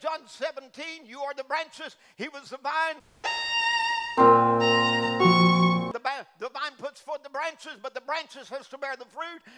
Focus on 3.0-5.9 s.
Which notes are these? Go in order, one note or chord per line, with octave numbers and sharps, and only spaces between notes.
A#5
A#2 C4 A#4 G5 C6
A#5
F3 F#4 C#6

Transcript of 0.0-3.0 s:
John 17, you are the branches. He was the vine.